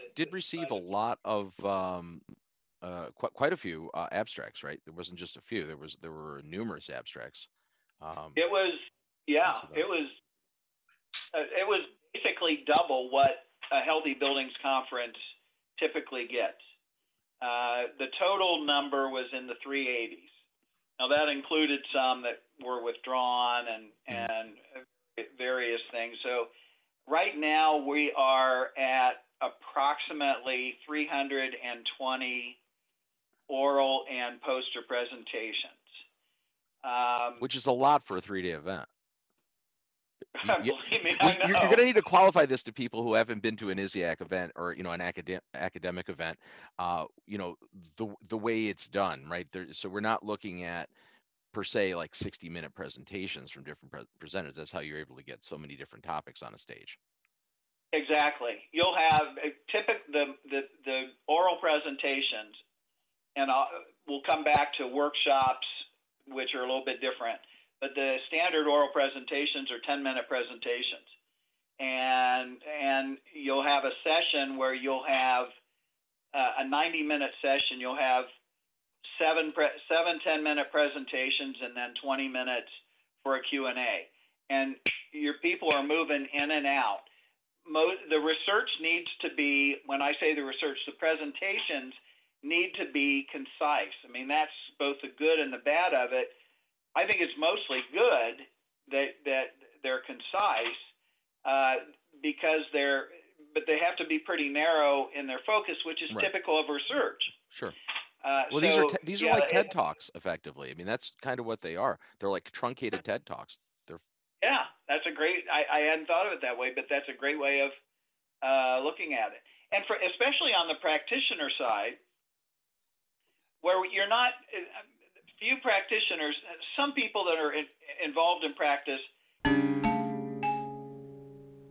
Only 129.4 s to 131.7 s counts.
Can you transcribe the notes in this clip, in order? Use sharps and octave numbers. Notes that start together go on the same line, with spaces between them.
C#3 G3 C#4 D4
A3 F5 A5
G#5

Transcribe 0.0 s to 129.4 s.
did receive a lot of um, uh, quite quite a few uh, abstracts, right? There wasn't just a few. There was there were numerous abstracts. Um, It was yeah, it was uh, it was basically double what a healthy buildings conference typically gets. Uh, the total number was in the 380s. Now that included some that were withdrawn and and various things. So right now we are at approximately 320 oral and poster presentations. Um, Which is a lot for a three-day event. You, me, you're, you're going to need to qualify this to people who haven't been to an ISIAQ event or you know an academic academic event. Uh, you know the the way it's done, right? There, so we're not looking at per se like 60 minute presentations from different pre- presenters. That's how you're able to get so many different topics on a stage. Exactly. You'll have a typical the, the the oral presentations, and I'll, we'll come back to workshops, which are a little bit different but the standard oral presentations are 10 minute presentations. And, and you'll have a session where you'll have uh, a 90 minute session, you'll have seven, pre- seven 10 minute presentations and then 20 minutes for a Q&A. And your people are moving in and out. Most, the research needs to be, when I say the research, the presentations need to be concise. I mean, that's both the good and the bad of it I think it's mostly good that that they're concise uh, because they're, but they have to be pretty narrow in their focus, which is right. typical of research. Sure. Uh, well, so, these are te- these yeah, are like TED it, talks, effectively. I mean, that's kind of what they are. They're like truncated TED talks. They're yeah, that's a great. I, I hadn't thought of it that way, but that's a great way of uh, looking at it. And for especially on the practitioner side, where you're not few practitioners, some people that are in, involved in practice